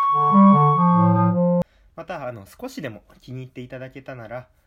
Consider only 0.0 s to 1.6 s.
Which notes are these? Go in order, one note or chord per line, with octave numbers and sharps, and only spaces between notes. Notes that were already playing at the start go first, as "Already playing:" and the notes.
Already playing: C#6
D3
G3
D3
F3
A2
F3
F3